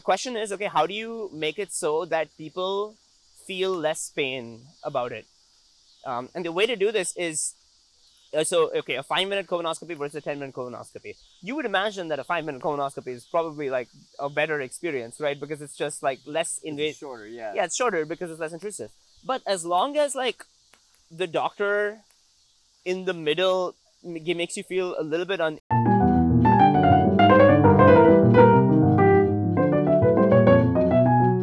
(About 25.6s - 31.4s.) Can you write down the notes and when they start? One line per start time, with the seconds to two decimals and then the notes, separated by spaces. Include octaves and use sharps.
25.71 A#2 A5
25.86 G3 G#5
26.00 E2 F#5
26.15 E2
26.30 A#2
26.45 G3 A5
26.52 G#5
26.59 D3 G5
26.74 F#2 F#5
26.83 F5
26.89 A2 F#5
27.04 G3
27.19 G#2 F5
27.30 C5
27.34 G#2
27.39 C#5
27.48 D3 D5
27.64 G2 A#4
27.78 A2 C5
27.87 B4
27.93 E3 A#4
28.04 G3 B4
28.23 A#2
28.34 B4
28.38 G3 A#4
28.53 C3
28.68 D#3
28.82 G#2
28.97 F3 G4
29.12 G#2
29.27 G#2
29.43 F3
29.57 D3 C5
29.72 F#3 D5
29.87 F#3 E5
30.01 A2 B4
30.17 G3 C5
30.31 A#2 C#5
30.47 F2 C#5
30.61 F2
30.75 F#3 D#5
30.91 B2 E5
31.05 B2 G#5
31.20 F#3